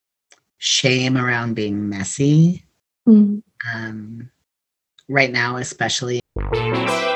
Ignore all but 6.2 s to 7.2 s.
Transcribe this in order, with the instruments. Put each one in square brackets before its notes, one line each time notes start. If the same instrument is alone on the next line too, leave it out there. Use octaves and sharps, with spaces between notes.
[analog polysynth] G1
A#2 A4
F#3 C4 E4
B4 C5 E5 G5 D6 E6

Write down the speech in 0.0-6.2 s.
shame around being messy. Mm. Um, right now, especially